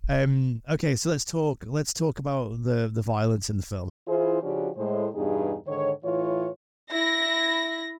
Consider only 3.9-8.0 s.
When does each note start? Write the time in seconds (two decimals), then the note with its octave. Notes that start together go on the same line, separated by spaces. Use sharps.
4.07 E3 E4 F4 G#4 C5
4.41 C#3 F3 C#4 D4 F#4 G4
4.76 A2 G#3 C5
5.14 E2 G2 B2 D#4 G4 G#4
5.66 G#2 D3 D#3 C#5
6.04 A2 E3 F4 C#5
6.91 E4 A#6